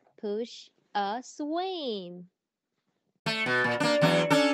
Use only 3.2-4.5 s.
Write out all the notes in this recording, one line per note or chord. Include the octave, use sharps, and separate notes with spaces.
A3
B2
A#2
A#3 D4
E2 F#3 D4
C#4 D4 A4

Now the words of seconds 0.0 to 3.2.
push a swing.